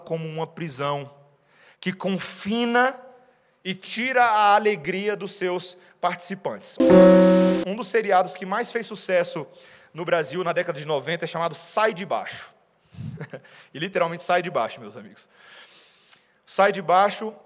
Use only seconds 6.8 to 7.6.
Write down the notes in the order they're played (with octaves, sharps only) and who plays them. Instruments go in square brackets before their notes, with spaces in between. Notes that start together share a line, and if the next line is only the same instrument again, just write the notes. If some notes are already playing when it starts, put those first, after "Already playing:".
Already playing: [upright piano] C4 E4
[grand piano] F#3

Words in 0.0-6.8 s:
como uma prisão que confina e tira a alegria dos seus participantes.